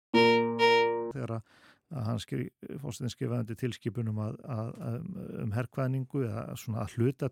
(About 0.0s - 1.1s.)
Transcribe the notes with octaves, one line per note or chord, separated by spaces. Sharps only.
A#2 A#4
A#4